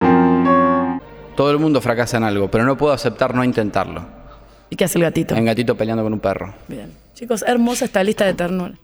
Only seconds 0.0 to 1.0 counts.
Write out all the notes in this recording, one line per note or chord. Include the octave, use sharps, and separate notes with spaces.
F#2 F3 C4 A#4
C#5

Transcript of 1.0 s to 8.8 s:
Todo el mundo fracasa en algo, pero no puedo aceptar no intentarlo. ¿Y qué hace el gatito? Un gatito peleando con un perro. Bien. Chicos, hermosa esta lista de ternura.